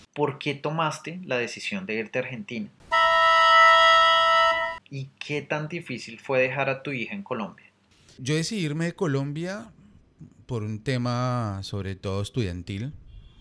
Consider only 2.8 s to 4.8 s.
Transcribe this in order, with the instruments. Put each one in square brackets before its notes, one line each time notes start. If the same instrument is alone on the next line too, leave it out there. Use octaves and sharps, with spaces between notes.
[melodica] E5 A#5 B5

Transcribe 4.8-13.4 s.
¿Y qué tan difícil fue dejar a tu hija en Colombia? Yo decidí irme de Colombia por un tema sobre todo estudiantil,